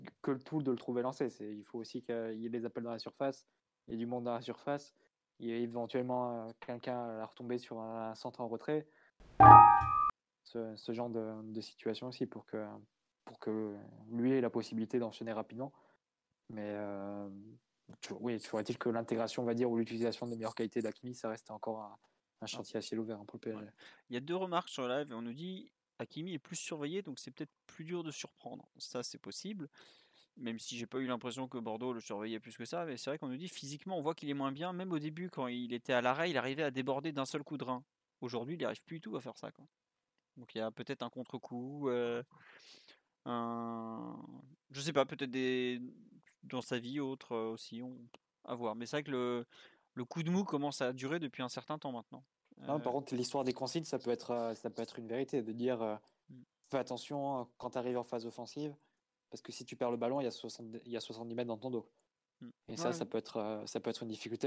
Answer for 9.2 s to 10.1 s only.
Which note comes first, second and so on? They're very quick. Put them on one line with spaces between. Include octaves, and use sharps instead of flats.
G5 D6 G#5 A#5 D#6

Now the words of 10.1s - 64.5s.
ce, genre de, situation aussi pour que, pour que lui ait la possibilité d'enchaîner rapidement. Mais euh, oui, faudrait-il que l'intégration, va dire, ou l'utilisation de meilleures qualités d'Akimi, ça reste encore un, chantier à ciel ouvert pour le PSG. Il y a deux remarques sur live. On nous dit Akimi est plus surveillé, donc c'est peut-être plus dur de surprendre. Ça, c'est possible. Même si j'ai pas eu l'impression que Bordeaux le surveillait plus que ça, mais c'est vrai qu'on nous dit physiquement, on voit qu'il est moins bien. Même au début, quand il était à l'arrêt, il arrivait à déborder d'un seul coup de rein. Aujourd'hui, il n'arrive plus du tout à faire ça. Donc il y a peut-être un contre-coup, euh, un... je sais pas, peut-être des dans sa vie autre euh, aussi, on... à voir. Mais c'est vrai que le... le coup de mou commence à durer depuis un certain temps maintenant. par euh, contre, l'histoire des consignes, ça peut être, ça peut être une vérité, de dire mmh. fais attention quand tu arrives en phase offensive, parce que si tu perds le ballon, il y a, 70, il y a 70 mètres dans ton dos. Mmh. Et ça, ça, peut être, ça peut être une difficulté.